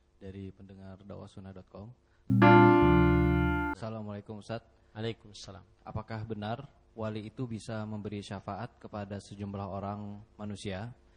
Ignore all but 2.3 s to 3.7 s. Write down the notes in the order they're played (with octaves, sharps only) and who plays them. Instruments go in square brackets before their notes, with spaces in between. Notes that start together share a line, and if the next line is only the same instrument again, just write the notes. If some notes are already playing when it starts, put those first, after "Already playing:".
Already playing: [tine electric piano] A#2 G3 C4
[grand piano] D4 F4
[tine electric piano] D2 C3 F3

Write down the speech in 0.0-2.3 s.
dari pendengar dakwahsunnah.com nah.